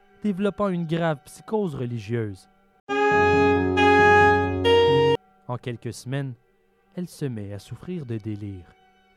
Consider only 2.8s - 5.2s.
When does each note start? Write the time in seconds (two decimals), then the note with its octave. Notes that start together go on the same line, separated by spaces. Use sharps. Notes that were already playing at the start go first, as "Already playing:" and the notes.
2.89 C#4 G#4
3.11 F#2
3.33 F#2
3.55 F#3
3.77 C#4 G#4
3.99 F#2
4.20 F#2
4.43 F#3
4.64 D#4 A#4
4.87 C#3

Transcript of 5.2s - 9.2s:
En quelques semaines, elle se met à souffrir de délire.